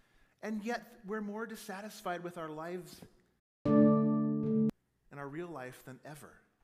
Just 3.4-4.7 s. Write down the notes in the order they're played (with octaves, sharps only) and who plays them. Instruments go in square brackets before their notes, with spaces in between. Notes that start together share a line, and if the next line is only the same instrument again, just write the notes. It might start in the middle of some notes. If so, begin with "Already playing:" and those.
[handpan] D3 A3 D4 D5
D3 A3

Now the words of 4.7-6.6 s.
and our real life than ever